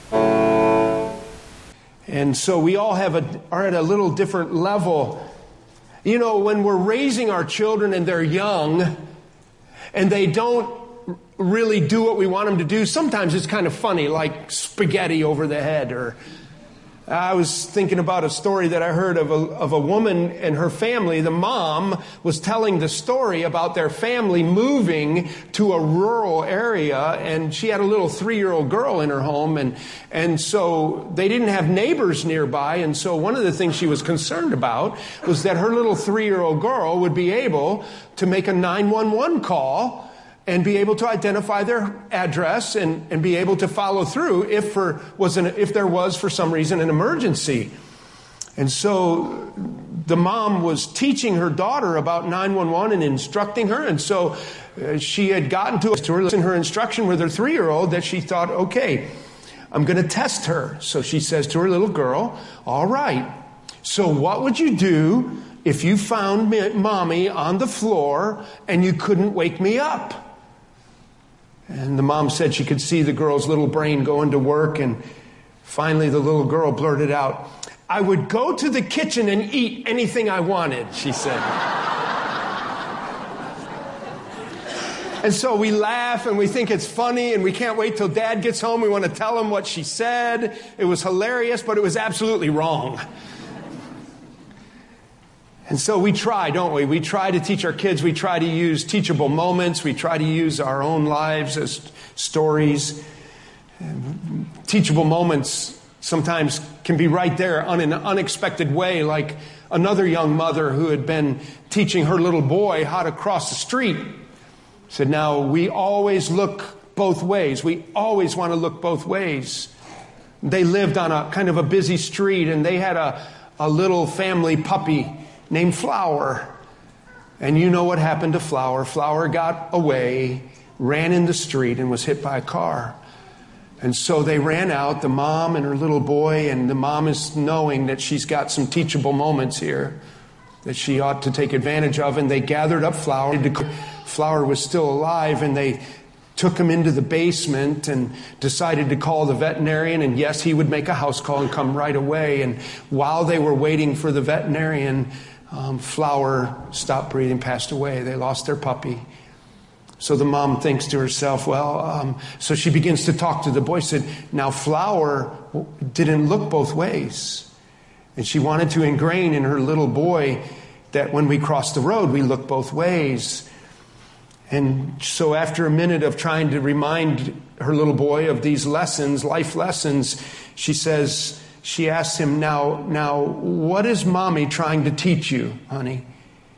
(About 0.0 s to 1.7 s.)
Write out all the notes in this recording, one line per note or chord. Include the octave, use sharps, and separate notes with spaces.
A2 C#3 F#3 A3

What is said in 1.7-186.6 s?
And so we all have a, are at a little different level. You know, when we're raising our children and they're young and they don't really do what we want them to do, sometimes it's kind of funny, like spaghetti over the head. Or I was thinking about a story that I heard of a, of a woman and her family. The mom was telling the story about their family moving to a rural area, and she had a little three year old girl in her home, and, and so they didn't have neighbors nearby. And so one of the things she was concerned about was that her little three year old girl would be able to make a 911 call and be able to identify their address and, and be able to follow through if, for, was an, if there was, for some reason, an emergency. And so the mom was teaching her daughter about 911 and instructing her. And so uh, she had gotten to, to her, in her instruction with her three year old that she thought, okay, I'm going to test her. So she says to her little girl, all right, so what would you do if you found mommy on the floor and you couldn't wake me up? And the mom said she could see the girl's little brain going to work. And finally, the little girl blurted out, I would go to the kitchen and eat anything I wanted, she said. And so we laugh and we think it's funny and we can't wait till dad gets home. We want to tell him what she said. It was hilarious, but it was absolutely wrong. And so we try, don't we? We try to teach our kids. We try to use teachable moments. We try to use our own lives as stories. Teachable moments sometimes can be right there on an unexpected way, like another young mother who had been teaching her little boy how to cross the street. Said, Now, we always look both ways. We always want to look both ways. They lived on a kind of a busy street and they had a, a little family puppy named Flower. And you know what happened to Flower. Flower got away, ran in the street, and was hit by a car. And so they ran out, the mom and her little boy, and the mom is knowing that she's got some teachable moments here that she ought to take advantage of. And they gathered up Flower. Flower was still alive, and they took him into the basement and decided to call the veterinarian. And yes, he would make a house call and come right away. And while they were waiting for the veterinarian, um, Flower stopped breathing, passed away. They lost their puppy. So the mom thinks to herself, well, um, so she begins to talk to the boy. Said, now Flower didn't look both ways. And she wanted to ingrain in her little boy that when we cross the road, we look both ways. And so, after a minute of trying to remind her little boy of these lessons, life lessons, she says, she asks him, Now, now, what is mommy trying to teach you, honey?